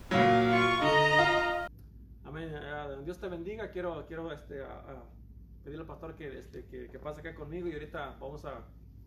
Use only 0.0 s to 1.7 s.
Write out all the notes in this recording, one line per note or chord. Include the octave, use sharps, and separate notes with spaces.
A#2 F#3 F5
F4 C#6
D3 D#5 A#5
F4